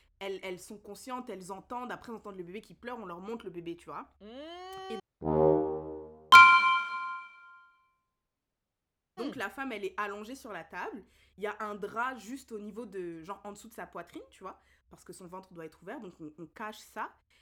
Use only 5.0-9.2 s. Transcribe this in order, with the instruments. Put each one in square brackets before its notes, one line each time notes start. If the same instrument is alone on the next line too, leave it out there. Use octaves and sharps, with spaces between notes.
[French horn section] D#2
[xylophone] C6 F6 D7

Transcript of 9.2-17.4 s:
donc la femme, elle est allongée sur la table. Il y a un drap juste au niveau de, genre en dessous de sa poitrine, tu vois, parce que son ventre doit être ouvert, donc on, on cache ça.